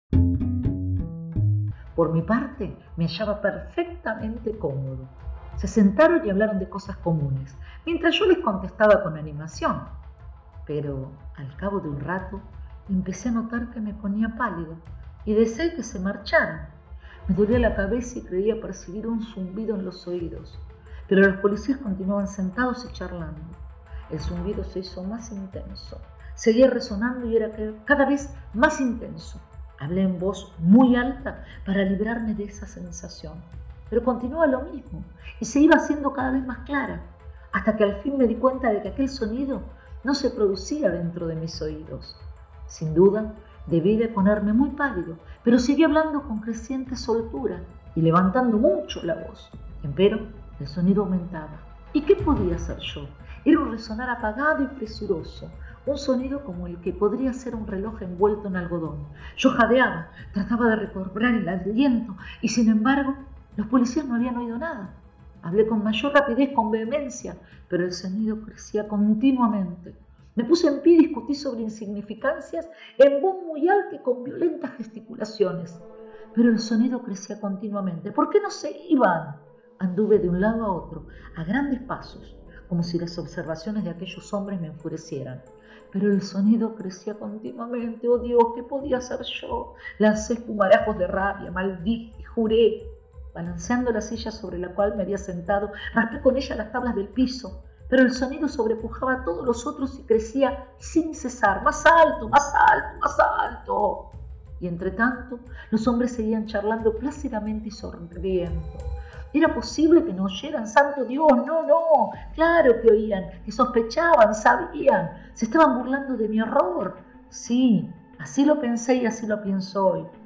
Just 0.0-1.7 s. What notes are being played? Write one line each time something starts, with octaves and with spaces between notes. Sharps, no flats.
F2
F#2 B3
F#2
E3
G#2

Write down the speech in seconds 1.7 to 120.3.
Por mi parte, me hallaba perfectamente cómodo. Se sentaron y hablaron de cosas comunes, mientras yo les contestaba con animación. Pero al cabo de un rato empecé a notar que me ponía pálido y deseé que se marcharan. Me dolía la cabeza y creía percibir un zumbido en los oídos, pero los policías continuaban sentados y charlando. El zumbido se hizo más intenso seguía resonando y era cada vez más intenso. Hablé en voz muy alta para librarme de esa sensación, pero continuaba lo mismo y se iba haciendo cada vez más clara, hasta que al fin me di cuenta de que aquel sonido no se producía dentro de mis oídos. Sin duda, debí de ponerme muy pálido, pero seguí hablando con creciente soltura y levantando mucho la voz. Empero, el sonido aumentaba. ¿Y qué podía hacer yo? Era un resonar apagado y presuroso, un sonido como el que podría ser un reloj envuelto en algodón. Yo jadeaba, trataba de recobrar el aliento y sin embargo los policías no habían oído nada. Hablé con mayor rapidez, con vehemencia, pero el sonido crecía continuamente. Me puse en pie y discutí sobre insignificancias en voz muy alta y con violentas gesticulaciones. Pero el sonido crecía continuamente. ¿Por qué no se iban? Anduve de un lado a otro, a grandes pasos, como si las observaciones de aquellos hombres me enfurecieran pero el sonido crecía continuamente. Oh Dios, ¿qué podía hacer yo? Lancé espumarajos de rabia, maldí y juré, balanceando la silla sobre la cual me había sentado, raspé con ella las tablas del piso, pero el sonido sobrepujaba a todos los otros y crecía sin cesar, más alto, más alto, más alto. Y entre tanto, los hombres seguían charlando plácidamente y sonriendo. ¿Era posible que no oyeran? Santo Dios, no, no. Claro que oían, que sospechaban, sabían. Se estaban burlando de mi horror. Sí, así lo pensé y así lo pienso hoy.